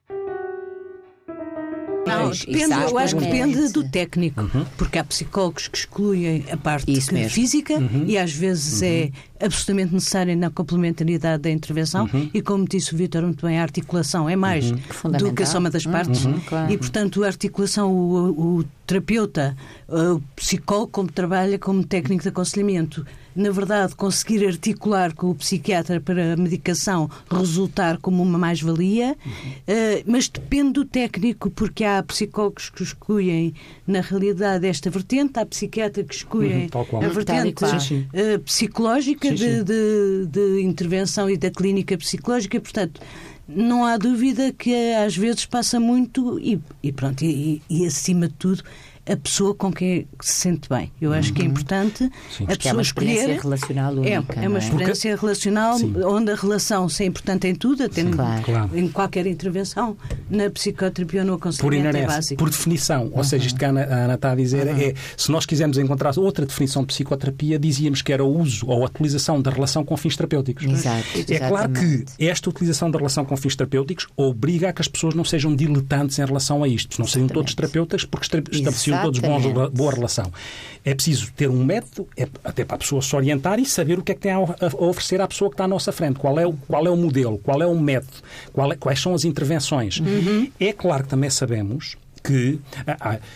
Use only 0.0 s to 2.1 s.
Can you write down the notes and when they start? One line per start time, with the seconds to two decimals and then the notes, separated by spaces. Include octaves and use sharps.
0.10 G4
0.27 F#4
1.28 E4
1.39 D#4
1.56 D#4
1.72 E4
1.88 G4